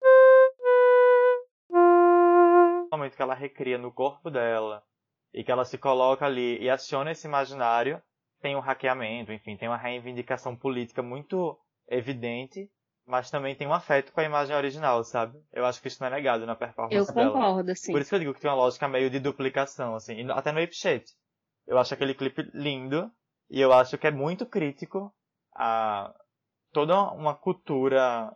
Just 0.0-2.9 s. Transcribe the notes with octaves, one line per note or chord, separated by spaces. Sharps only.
C5
B4
F4